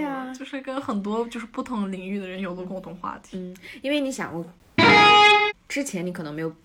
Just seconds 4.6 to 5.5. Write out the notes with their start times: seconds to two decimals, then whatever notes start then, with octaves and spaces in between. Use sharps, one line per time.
4.79 E4
4.84 A#4
4.89 G#4